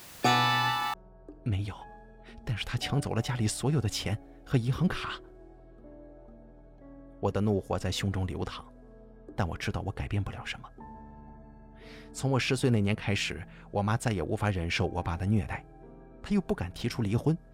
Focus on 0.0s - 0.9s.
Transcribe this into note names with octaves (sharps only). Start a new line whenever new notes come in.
B2 F#5 G#5 A5 B5 D6 E6